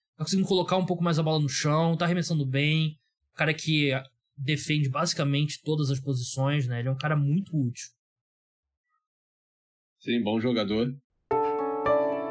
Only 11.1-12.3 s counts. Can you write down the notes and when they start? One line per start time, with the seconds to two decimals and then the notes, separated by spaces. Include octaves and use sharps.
11.31 D3 A4
11.58 C#4
11.85 E4 D5
12.12 A4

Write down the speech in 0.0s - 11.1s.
tá conseguindo colocar um pouco mais a bola no chão, tá arremessando bem. cara que defende basicamente todas as posições, né? Ele é um cara muito útil. Sim, bom jogador.